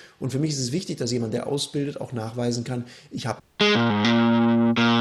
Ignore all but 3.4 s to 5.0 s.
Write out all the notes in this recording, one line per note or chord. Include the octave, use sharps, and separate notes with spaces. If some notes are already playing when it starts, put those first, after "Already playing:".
G#3
A#2
G#2
A#2
A#2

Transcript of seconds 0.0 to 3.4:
Und für mich ist es wichtig, dass jemand, der ausbildet, auch nachweisen kann, ich habe